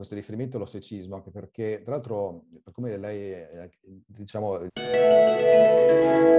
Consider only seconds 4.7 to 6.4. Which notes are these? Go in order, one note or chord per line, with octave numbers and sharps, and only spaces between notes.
B2 F#5
E5
A3
F#5
B2 F#5
E5
A3 B4
A4
C#3 F#4
E4
F#3 B3 C#4
E4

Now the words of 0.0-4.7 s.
questo riferimento allo stoicismo, anche perché, tra l'altro, per come eh, diciamo,